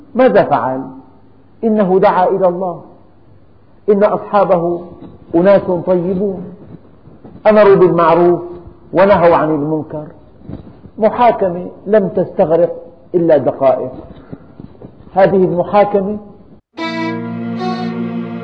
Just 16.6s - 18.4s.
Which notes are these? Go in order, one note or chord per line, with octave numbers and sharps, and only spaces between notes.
A#2 F3 A#3 E4
F#4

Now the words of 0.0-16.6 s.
ماذا فعل؟ إنه دعا إلى الله. إن أصحابه أناس طيبون أمروا بالمعروف ونهوا عن المنكر. محاكمة لم تستغرق إلا دقائق. هذه المحاكمة